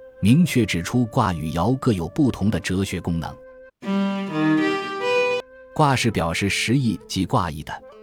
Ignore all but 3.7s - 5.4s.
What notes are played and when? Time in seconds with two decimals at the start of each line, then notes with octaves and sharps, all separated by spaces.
3.83 G3
4.32 D#3
4.61 G4
5.02 B4